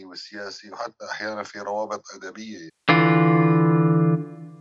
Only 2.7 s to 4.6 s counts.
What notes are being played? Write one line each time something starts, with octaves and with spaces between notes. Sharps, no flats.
D3 E3 F4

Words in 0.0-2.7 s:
والسياسي وحتى أحيانا في روابط أدبية